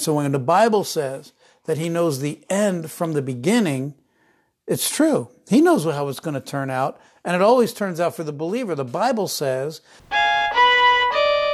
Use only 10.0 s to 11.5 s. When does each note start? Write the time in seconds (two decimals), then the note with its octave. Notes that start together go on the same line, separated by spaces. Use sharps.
10.11 F5 G#5
10.54 B4 B5
11.13 D5 D#5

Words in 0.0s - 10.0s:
So when the Bible says that he knows the end from the beginning, it's true. He knows how it's going to turn out. And it always turns out for the believer. The Bible says